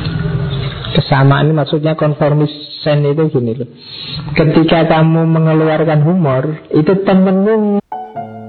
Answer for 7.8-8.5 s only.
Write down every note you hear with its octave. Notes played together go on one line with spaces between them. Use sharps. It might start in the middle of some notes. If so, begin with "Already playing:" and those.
A3 F#5
A2 F5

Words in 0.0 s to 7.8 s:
Kesamaan maksudnya conformist sense itu gini loh. Ketika kamu mengeluarkan humor Itu temenmu